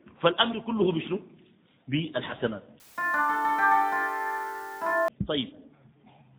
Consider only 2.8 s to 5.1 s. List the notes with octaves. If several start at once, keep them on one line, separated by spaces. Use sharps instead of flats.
F4
D4
A4
A4
G4
A4
F4
E4 F4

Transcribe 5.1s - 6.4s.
طيب.